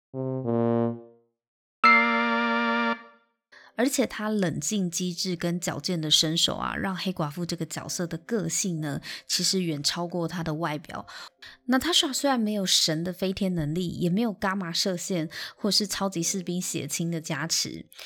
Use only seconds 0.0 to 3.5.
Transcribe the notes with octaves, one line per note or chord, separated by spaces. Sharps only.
C3
A#2
A#3 D5 E6 C7